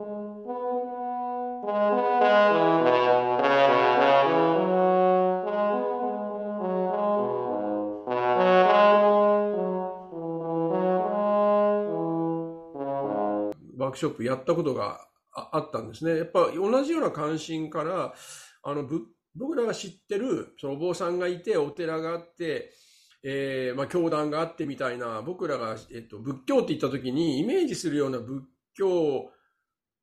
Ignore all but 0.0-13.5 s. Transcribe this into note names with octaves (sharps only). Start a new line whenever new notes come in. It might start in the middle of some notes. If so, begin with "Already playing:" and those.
Already playing: G#3
B3
B3
G#3
B3
G#3
E3
B2
B2
C#3
B2
C#3
E3
F#3
G#3
B3
G#3
G#3
F#3
G#3
B2
G#2
B2
F#3
G#3
G#3
F#3
E3
E3
F#3
G#3
E3
C#3
G#2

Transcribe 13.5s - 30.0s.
ワークショップやったことがあったんですね。やっぱ同じような関心から、あの、僕らが知ってる、そのお坊さんがいて、お寺があって、えーまあ、教団があってみたいな、僕らが、えっと、仏教って言った時にイメージするような仏教